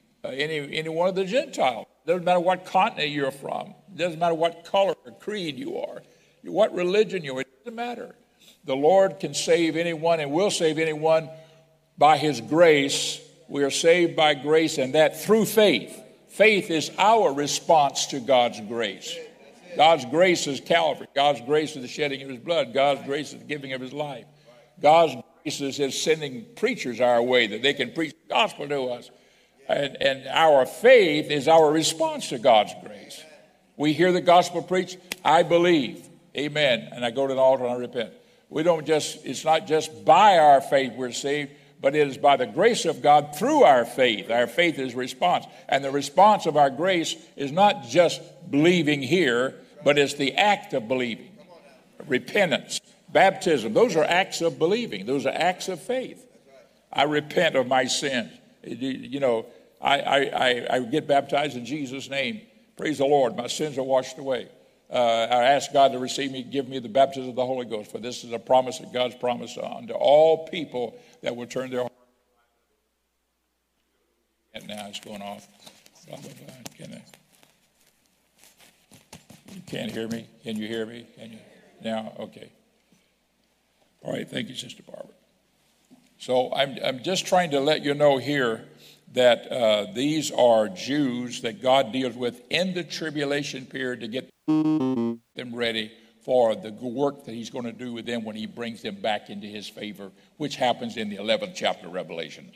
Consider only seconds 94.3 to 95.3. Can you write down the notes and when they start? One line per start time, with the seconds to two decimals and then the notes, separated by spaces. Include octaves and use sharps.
94.48 D#3
94.64 D#3
94.79 C3
94.96 A#2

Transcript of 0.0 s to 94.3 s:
uh, any, any one of the Gentiles. It doesn't matter what continent you're from. It doesn't matter what color or creed you are, what religion you are. It doesn't matter. The Lord can save anyone and will save anyone by His grace. We are saved by grace, and that through faith. Faith is our response to God's grace. God's grace is Calvary. God's grace is the shedding of His blood. God's grace is the giving of His life. God's grace is His sending preachers our way that they can preach the gospel to us. And, and our faith is our response to God's grace. We hear the gospel preached, I believe. Amen. And I go to the altar and I repent. We don't just, it's not just by our faith we're saved, but it is by the grace of God through our faith. Our faith is response. And the response of our grace is not just believing here, but it's the act of believing. Repentance, baptism, those are acts of believing, those are acts of faith. I repent of my sins. You know, I, I, I get baptized in Jesus' name. Praise the Lord, my sins are washed away. Uh, I ask God to receive me, give me the baptism of the Holy Ghost, for this is a promise that God's promised unto all people that will turn their heart. And now it's going off. Blah, blah, blah. Can I? You can't hear me? Can you hear me? Can you? Now, okay. All right, thank you, Sister Barbara. So I'm, I'm just trying to let you know here that uh, these are Jews that God deals with in the tribulation period to get